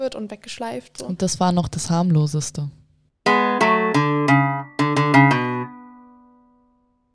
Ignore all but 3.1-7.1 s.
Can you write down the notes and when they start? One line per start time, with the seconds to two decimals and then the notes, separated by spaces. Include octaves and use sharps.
3.26 G#3 B3
3.61 F#3 A3
3.94 D3
4.28 C#3
4.79 D3
4.96 D3
5.14 C#3
5.31 B2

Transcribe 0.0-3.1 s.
wird und weggeschleift. So. Und das war noch das harmloseste.